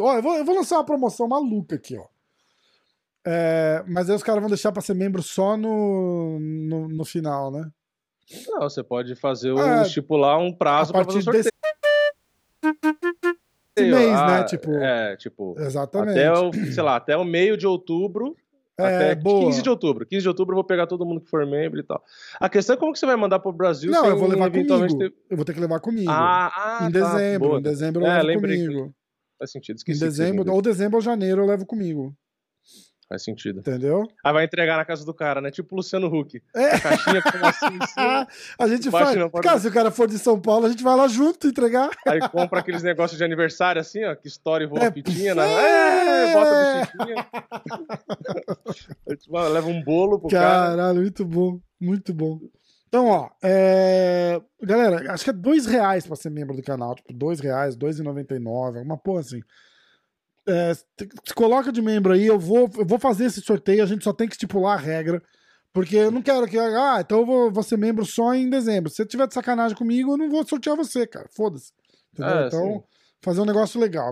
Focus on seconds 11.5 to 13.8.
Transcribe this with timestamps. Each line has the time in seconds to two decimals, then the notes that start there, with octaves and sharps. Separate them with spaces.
11.63 D#5
11.83 D5
12.63 D#4
12.83 D#4
13.02 F4
13.23 F4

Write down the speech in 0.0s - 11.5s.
Ó, eu vou, eu vou lançar uma promoção maluca aqui, ó. É, mas aí os caras vão deixar pra ser membro só no, no, no final, né? Não, você pode fazer o, É, estipular um prazo a pra partir fazer o desse